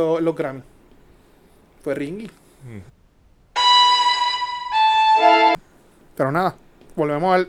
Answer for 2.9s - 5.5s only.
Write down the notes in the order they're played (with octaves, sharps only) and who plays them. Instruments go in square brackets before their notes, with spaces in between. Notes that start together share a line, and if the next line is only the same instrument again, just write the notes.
[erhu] B5
A5
[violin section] E4 A4 F5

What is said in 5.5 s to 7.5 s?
Pero nada, volvemos al.